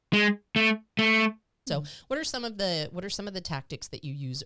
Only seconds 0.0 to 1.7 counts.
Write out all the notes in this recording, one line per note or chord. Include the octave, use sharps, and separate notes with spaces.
G#3
A3
A3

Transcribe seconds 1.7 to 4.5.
So, what are some of the what are some of the tactics that you use